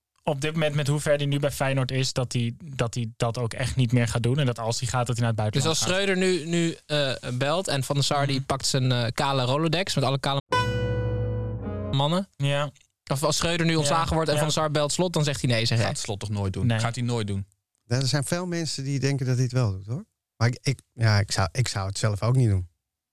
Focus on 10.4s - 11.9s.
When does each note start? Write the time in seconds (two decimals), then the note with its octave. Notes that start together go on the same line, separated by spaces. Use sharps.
10.52 B1 A2 B4
11.60 F#2 G#3